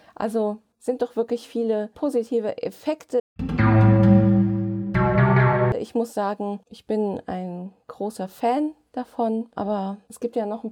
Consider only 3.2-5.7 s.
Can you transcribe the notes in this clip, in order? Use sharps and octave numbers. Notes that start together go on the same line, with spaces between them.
C4
B3
A2 A3
G3
G3
B2 G3
C3
C3
B2